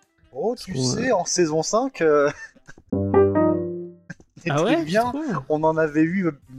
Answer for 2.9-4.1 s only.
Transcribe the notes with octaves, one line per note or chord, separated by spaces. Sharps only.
G2
G2 G4
F3 D#4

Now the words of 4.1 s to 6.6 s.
Ah ouais bien, on en avait eu euh,